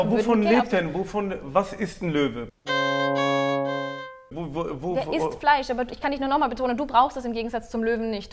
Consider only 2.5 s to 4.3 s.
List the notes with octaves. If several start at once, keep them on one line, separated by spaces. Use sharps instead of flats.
C#3 C5
C#5
C5